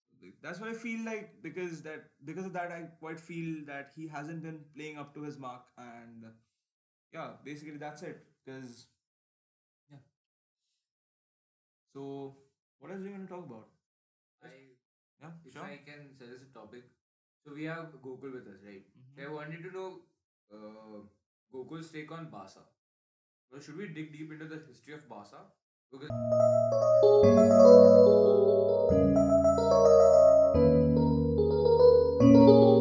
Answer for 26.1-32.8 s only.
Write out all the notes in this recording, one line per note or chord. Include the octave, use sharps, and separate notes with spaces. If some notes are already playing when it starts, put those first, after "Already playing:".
Already playing: A#2 A#3 D#5 E5
D#5
E5
C#5
D#5
G#4
G#2 G3 A#3 C#5
E5
D#5
C#5
B4
D#5
B4
G#4
G4
G#4
A#4
E2 C#3 G3 C#4 D#5
E5
E5
E5
A#4
C#5
D#5
E5
D#5
E2 D#3 A#3 C#4 B4
A#4
G#4
A#4
A#4
B4
A#2 A#3 C#4 C#5
A#4
G#4
G4